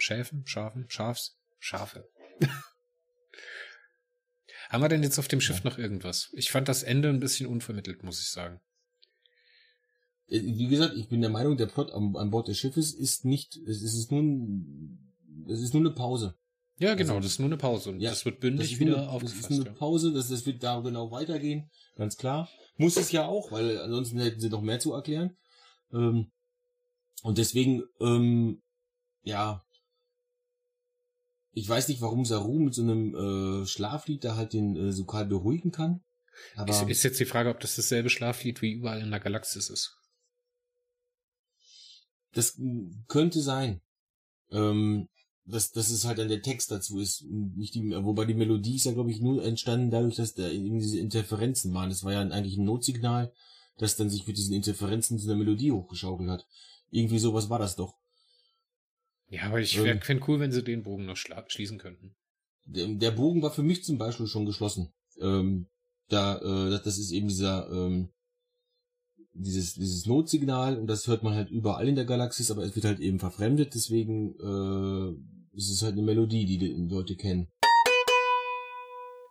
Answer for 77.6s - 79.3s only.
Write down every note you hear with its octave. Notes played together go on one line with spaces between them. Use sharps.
A#5
B4
B4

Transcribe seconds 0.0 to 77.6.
Schäfen? Schafen? Schafs? Schafe. Haben wir denn jetzt auf dem Schiff ja. noch irgendwas? Ich fand das Ende ein bisschen unvermittelt, muss ich sagen. Äh, wie gesagt, ich bin der Meinung, der Plot an, an Bord des Schiffes ist nicht, es ist nur, ein, es ist nur eine Pause. Ja, genau, also, das ist nur eine Pause und ja, das wird bündig das wieder nur, aufgefasst. Das ist nur eine Pause, das, das wird da genau weitergehen, ganz klar. Muss es ja auch, weil ansonsten hätten sie noch mehr zu erklären. Ähm, und deswegen, ähm, ja, ich weiß nicht, warum Saru mit so einem äh, Schlaflied da halt den äh, Sokal beruhigen kann. Aber ist, ist jetzt die Frage, ob das dasselbe Schlaflied wie überall in der Galaxis ist. Das könnte sein. Ähm, dass, dass es halt dann der Text dazu ist, nicht die, wobei die Melodie ist ja, glaube ich, nur entstanden dadurch, dass da eben diese Interferenzen waren. Das war ja eigentlich ein Notsignal, das dann sich mit diesen Interferenzen zu einer Melodie hochgeschaukelt hat. Irgendwie sowas war das doch. Ja, aber ich ähm, fände cool, wenn sie den Bogen noch schließen könnten. Der, der, Bogen war für mich zum Beispiel schon geschlossen. Ähm, da, äh, das ist eben dieser, ähm, dieses, dieses Notsignal und das hört man halt überall in der Galaxis, aber es wird halt eben verfremdet, deswegen äh, ist es halt eine Melodie, die die Leute kennen.